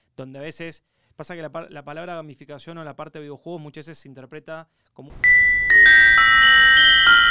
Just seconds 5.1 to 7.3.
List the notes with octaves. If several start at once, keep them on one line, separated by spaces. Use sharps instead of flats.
B6
A#6
G6
E6
F#7
G7
F6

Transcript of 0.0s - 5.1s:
donde a veces pasa que la, palabra gamificación o la parte de videojuegos muchas veces se interpreta como